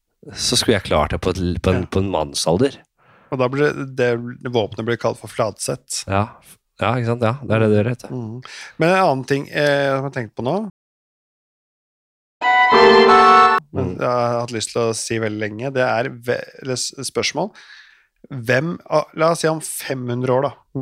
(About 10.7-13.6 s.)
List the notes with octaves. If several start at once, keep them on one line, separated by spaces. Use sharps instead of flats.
F#5 B5
A3 A#3 G4 A5 C6
F#5 A5 C#6 E6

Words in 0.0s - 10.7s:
så skulle jeg klart det på, et, på, en, Ja. på en mannsalder. Og da blir det, det våpenet blir kalt for flatsett. Ja. ja, ikke sant? Ja, det er det det gjør. Mm. Men en annen ting eh, som jeg har tenkt på nå,